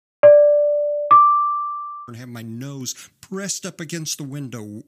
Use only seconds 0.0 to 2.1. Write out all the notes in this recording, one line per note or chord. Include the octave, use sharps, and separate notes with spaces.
D5
D6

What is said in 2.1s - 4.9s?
and had my nose pressed up against the window